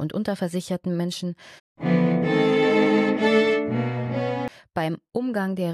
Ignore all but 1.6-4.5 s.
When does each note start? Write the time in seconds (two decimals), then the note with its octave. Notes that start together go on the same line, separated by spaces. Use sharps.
1.80 D3 E3 F3 B3
2.22 D#3 G#3 C4 A4
3.15 A3 D4 A4
3.69 B2 A#3
4.10 B3 C#4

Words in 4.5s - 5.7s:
beim Umgang der